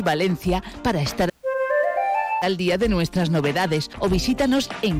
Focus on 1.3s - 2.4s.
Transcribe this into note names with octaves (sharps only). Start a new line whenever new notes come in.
C5
C5
D5
F5
G5
A5